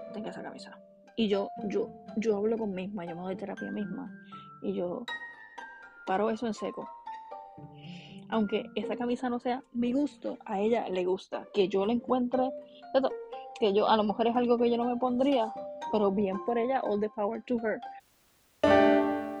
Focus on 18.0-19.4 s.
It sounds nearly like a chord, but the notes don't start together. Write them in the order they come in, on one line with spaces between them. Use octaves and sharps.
D4 A3 G4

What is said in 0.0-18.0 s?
tenga esa camisa. Y yo, yo, yo hablo con misma, yo me doy terapia misma. Y yo paro eso en seco aunque esa camisa no sea mi gusto, a ella le gusta. Que yo la encuentre, que yo a lo mejor es algo que yo no me pondría, pero bien por ella, all the power to her,